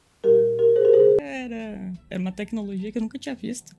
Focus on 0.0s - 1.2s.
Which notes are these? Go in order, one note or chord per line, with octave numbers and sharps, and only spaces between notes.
A#2 G3 G4 A#4
G4 A#4
G#4 C5
G4 A#4
C3 G3 G#4 C5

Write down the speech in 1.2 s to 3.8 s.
era, era uma tecnologia que eu nunca tinha visto.